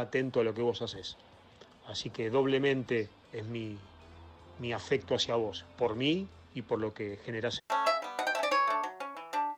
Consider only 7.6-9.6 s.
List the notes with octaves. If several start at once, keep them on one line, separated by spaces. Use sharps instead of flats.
A3 C#4
C#3 E5
G3 B3
B2 F#5
G5
A3 E5
C#4 D5
E3 C#5
A3 D4
F#3
C#4
E3
G3 D4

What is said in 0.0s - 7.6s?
atento a lo que vos haces. Así que doblemente es mi, mi afecto hacia vos, por mí y por lo que generás